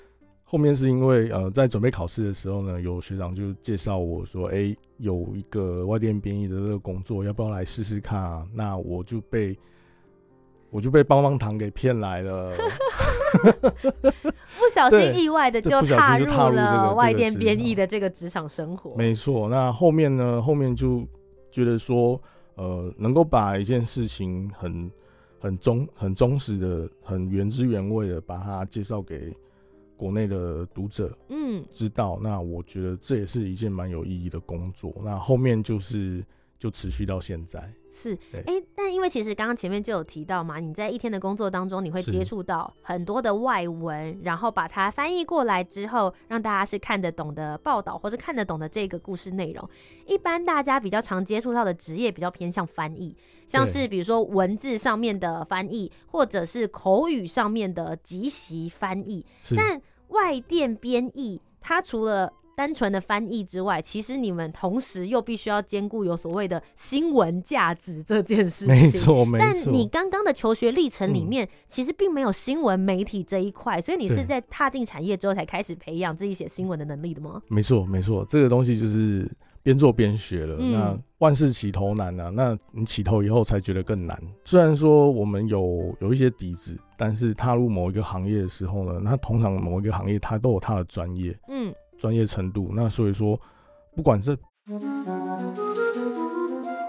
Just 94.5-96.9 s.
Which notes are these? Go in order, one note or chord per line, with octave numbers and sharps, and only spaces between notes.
G#3
C#4
F#3
F#3
B3
G#4
A#4
B3
E4
F4
C4
F5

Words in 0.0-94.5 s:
后面是因为呃，在准备考试的时候呢，有学长就介绍我说，哎、欸，有一个外电编译的这个工作，要不要来试试看啊？那我就被我就被棒棒糖给骗来了，不小心意外的就踏入了外电编译的这个职场生活。没错，那后面呢，后面就觉得说。呃，能够把一件事情很、很忠、很忠实的、很原汁原味的把它介绍给国内的读者，嗯，知道，那我觉得这也是一件蛮有意义的工作。那后面就是。就持续到现在。是，哎、欸，但因为其实刚刚前面就有提到嘛，你在一天的工作当中，你会接触到很多的外文，然后把它翻译过来之后，让大家是看得懂的报道，或是看得懂的这个故事内容。一般大家比较常接触到的职业比较偏向翻译，像是比如说文字上面的翻译，或者是口语上面的即席翻译。但外电编译，它除了单纯的翻译之外，其实你们同时又必须要兼顾有所谓的新闻价值这件事情。没错，没错。但你刚刚的求学历程里面，嗯、其实并没有新闻媒体这一块，所以你是在踏进产业之后才开始培养自己写新闻的能力的吗？没错，没错。这个东西就是边做边学了。嗯、那万事起头难啊，那你起头以后才觉得更难。虽然说我们有有一些底子，但是踏入某一个行业的时候呢，那通常某一个行业它都有它的专业。嗯。专业程度，那所以说，不管是